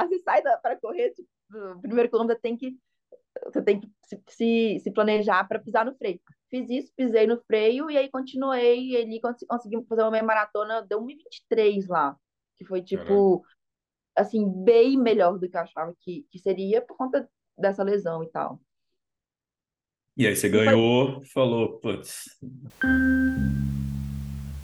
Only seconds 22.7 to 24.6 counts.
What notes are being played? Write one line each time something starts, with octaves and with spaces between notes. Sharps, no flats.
D#2 C4 G6
C#2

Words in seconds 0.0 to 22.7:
Você sai para correr, tipo, o primeiro quilômetro tem que você tem que se, se, planejar para pisar no freio. Fiz isso, pisei no freio e aí continuei. E ali consegui fazer uma meia maratona, deu 1,23 lá, que foi tipo, assim, bem melhor do que eu achava que, que seria por conta dessa lesão e tal. E aí você ganhou, falou, putz.